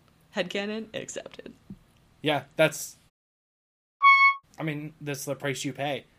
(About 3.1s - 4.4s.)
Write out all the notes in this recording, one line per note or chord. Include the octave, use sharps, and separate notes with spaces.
C#6